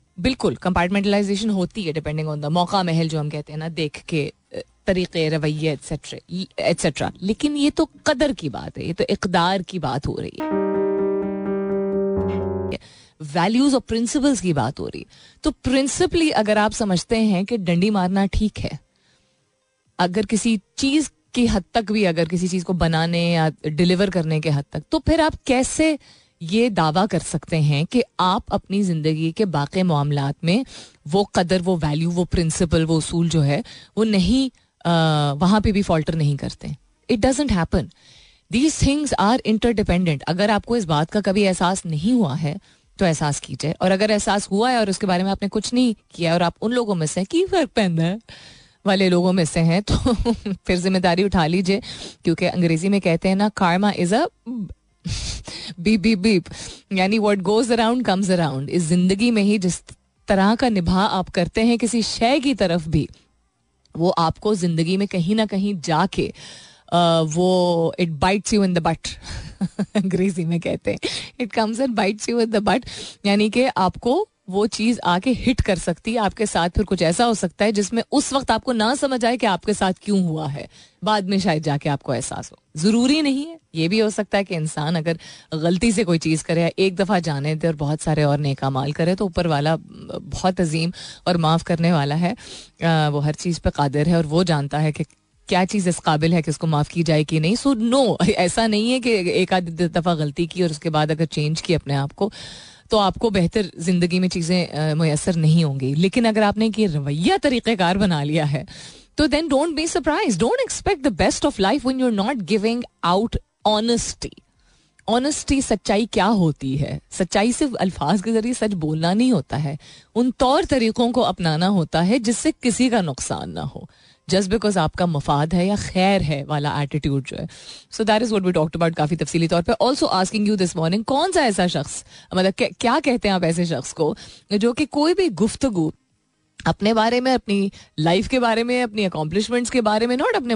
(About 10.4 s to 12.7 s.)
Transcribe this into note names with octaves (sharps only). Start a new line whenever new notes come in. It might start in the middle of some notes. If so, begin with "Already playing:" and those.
Already playing: D#4
G3
G3
G3
G3
G3
G3
G3
F#2
F#3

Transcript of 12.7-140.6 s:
है वैल्यूज़ और प्रिंसिपल्स की बात हो रही है. तो प्रिंसिपली अगर आप समझते हैं कि डंडी मारना ठीक है, अगर किसी चीज़ की हद तक भी, अगर किसी चीज़ को बनाने या डिलीवर करने के हद तक तो फिर आप कैसे ये दावा कर सकते हैं कि आप अपनी ज़िंदगी के बाकी मामला में वो कदर, वो वैल्यू वो प्रिंसिपल वो उसूल जो है, वो नहीं वहाँ पे भी फॉल्टर नहीं करते। It doesn't happen these things are interdependent अगर आपको इस बात का कभी एहसास नहीं हुआ है तो एहसास कीजिए। और अगर एहसास हुआ है और उसके बारे में आपने कुछ नहीं किया और आप उन लोगों में से की फ़र्क पहनता है? वाले लोगों में से हैं तो फिर ज़िम्मेदारी उठा लीजिए, क्योंकि अंग्रेज़ी में कहते हैं ना karma is a beep beep beep यानी what goes around comes around इस ज़िंदगी में ही जिस तरह का निभा आप करते हैं किसी शय की तरफ़ भी, वो आपको ज़िंदगी में कहीं ना कहीं जाके वो it bites you in the butt अंग्रेज़ी में कहते हैं। It comes and bites you in the butt यानी कि आपको वो चीज़ आके हिट कर सकती है, आपके साथ फिर कुछ ऐसा हो सकता है जिसमें उस वक्त आपको ना समझ आए कि आपके साथ क्यों हुआ है। बाद में शायद जाके आपको एहसास हो। ज़रूरी नहीं है। ये भी हो सकता है कि इंसान अगर गलती से कोई चीज़ करे एक दफ़ा जाने दे और बहुत सारे और नेका माल करे तो ऊपर वाला बहुत अजीम और माफ़ करने वाला है। वो हर चीज़ पे कादिर है और वो जानता है कि क्या चीज़ इस काबिल है कि उसको माफ़ की जाए कि नहीं। सो, नो, ऐसा नहीं है कि एक आध दफ़ा गलती की और उसके बाद अगर चेंज की अपने आप को। तो आपको बेहतर ज़िंदगी में चीज़ें मैसर नहीं होंगी। लेकिन अगर आपने कि रवैया तरीक़ेकार बना लिया है तो then don't be surprise don't expect the best of life when you are not giving out honesty honesty सच्चाई क्या होती है? सच्चाई सिर्फ़ अल्फाज के ज़रिए सच बोलना नहीं होता है। उन तौर तरीकों को अपनाना होता है जिससे किसी का नुकसान ना हो। जस्ट बिकॉज़ आपका मफाद है या खैर है वाला एटीट्यूड जो है. So that is what we talked about काफ़ी तफसीली तौर पर also asking you this morning कौन सा ऐसा शख्स मतलब क्या कहते हैं आप ऐसे शख्स को जो कि कोई भी गुफ्तगु अपने बारे में अपनी लाइफ के बारे में अपनी अकॉम्पलिशमेंट्स के बारे में नॉट अपने